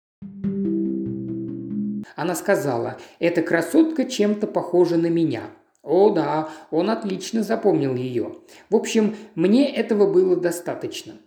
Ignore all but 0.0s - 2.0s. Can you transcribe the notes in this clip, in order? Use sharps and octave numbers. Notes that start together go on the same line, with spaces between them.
G3
G3
E4
C4
B2
E4
C#4
G#3